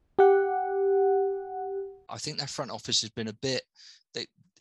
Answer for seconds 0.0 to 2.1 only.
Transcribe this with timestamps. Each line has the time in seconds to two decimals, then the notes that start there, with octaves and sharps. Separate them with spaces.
0.19 G4 F#5